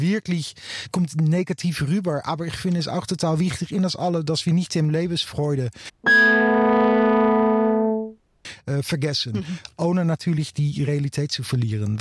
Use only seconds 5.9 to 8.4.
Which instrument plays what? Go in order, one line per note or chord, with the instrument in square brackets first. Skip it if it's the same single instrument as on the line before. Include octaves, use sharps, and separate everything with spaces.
[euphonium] A3 [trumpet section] B3 [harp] G#6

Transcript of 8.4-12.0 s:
äh, vergessen. Mhm. Ohne natürlich die Realität zu verlieren.